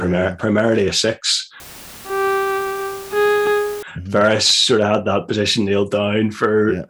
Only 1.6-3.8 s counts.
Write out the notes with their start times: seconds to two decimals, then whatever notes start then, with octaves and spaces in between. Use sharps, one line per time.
2.09 G4
3.13 G#4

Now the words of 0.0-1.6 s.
primar- primarily a six.